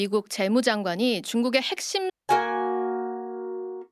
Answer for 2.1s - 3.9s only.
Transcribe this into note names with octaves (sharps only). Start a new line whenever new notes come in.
A#3 F#4 G#5